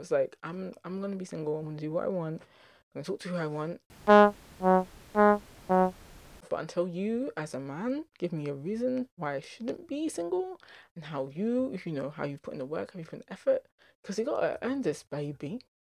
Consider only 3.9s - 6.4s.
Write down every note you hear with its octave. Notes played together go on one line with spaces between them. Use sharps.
G#3
F#3
G#3
F#3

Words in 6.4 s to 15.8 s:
But until you, as a man, give me a reason why I shouldn't be single, and how you, if you know how you put in the work, how you put in the effort, because you gotta earn this, baby.